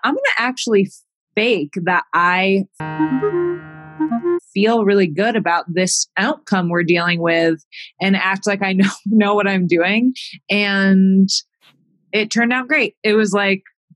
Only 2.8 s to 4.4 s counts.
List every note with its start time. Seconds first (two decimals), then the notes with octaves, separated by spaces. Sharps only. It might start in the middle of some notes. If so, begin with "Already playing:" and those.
Already playing: D#3
2.99 D#4
3.11 C4
3.22 G#4
3.33 F4
4.00 D#4
4.11 A#3
4.23 F4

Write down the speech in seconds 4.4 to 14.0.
feel really good about this outcome we're dealing with and act like I know know what I'm doing. And it turned out great. It was like